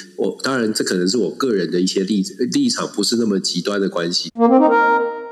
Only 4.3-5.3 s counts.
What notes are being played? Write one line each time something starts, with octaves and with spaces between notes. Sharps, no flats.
A#3
C4
D#4
A#4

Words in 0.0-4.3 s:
我当然，这可能是我个人的一些立立场，不是那么极端的关系。